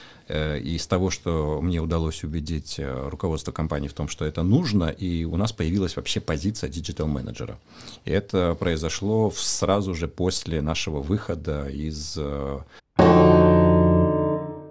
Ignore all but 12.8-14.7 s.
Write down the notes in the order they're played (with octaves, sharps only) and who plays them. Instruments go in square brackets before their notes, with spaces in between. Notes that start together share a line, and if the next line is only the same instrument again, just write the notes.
[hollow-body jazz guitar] F2 F#4 C#5 [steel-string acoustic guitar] D3 D#4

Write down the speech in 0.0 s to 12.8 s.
э, и с того, что мне удалось убедить э, руководство компании в том, что это нужно, и у нас появилась вообще позиция диджитал-менеджера. Это произошло сразу же после нашего выхода из э,